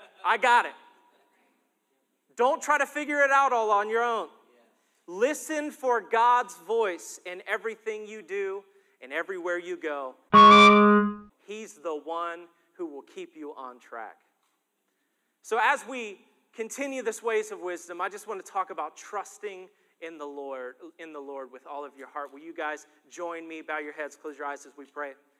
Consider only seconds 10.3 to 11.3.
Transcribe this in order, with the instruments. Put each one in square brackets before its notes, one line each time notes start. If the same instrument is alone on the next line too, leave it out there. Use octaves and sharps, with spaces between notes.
[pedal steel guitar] G#3 [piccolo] C#6
[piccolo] D6